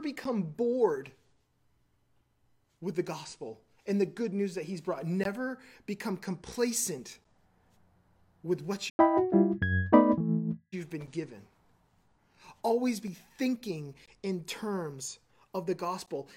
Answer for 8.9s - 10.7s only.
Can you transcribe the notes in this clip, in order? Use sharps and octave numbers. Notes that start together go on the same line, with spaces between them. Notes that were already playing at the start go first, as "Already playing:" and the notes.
E4 D#5 G5 B5
F#4
G3 E4 F4
F#2 G#6
A3 B3 D#4 D5 B5
E3 A3